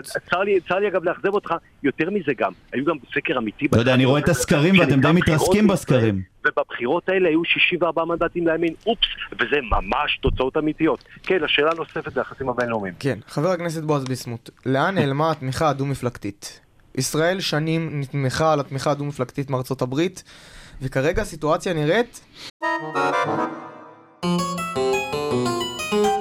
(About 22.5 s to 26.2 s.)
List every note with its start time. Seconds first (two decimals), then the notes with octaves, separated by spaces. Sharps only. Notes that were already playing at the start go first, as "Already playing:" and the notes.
22.62 E4 D#5 A#5
22.81 D#3
22.95 D3 C#4 F#4 A#4 D#6 E6
23.12 B4 C5 D5 F5 D6
23.25 A2 D3 D#3
23.37 A3 B3 D#4 E4
24.23 F3
24.39 C#5
24.58 E5
24.76 C3
24.93 G#5
25.13 D3
25.31 B2
25.46 F4
25.61 B5
25.79 D#5
25.92 G#3
26.04 G5